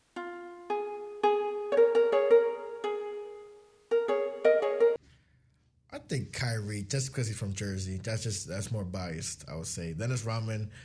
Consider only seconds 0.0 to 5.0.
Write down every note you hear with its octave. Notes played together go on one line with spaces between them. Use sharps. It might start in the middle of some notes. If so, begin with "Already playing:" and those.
F4
G#4
G#4
C#5
A#4
A#4
G#4 C#5
A#4
G#4
A#4
G#4 C#5
A#4 D#5
G#4 C#5
A#4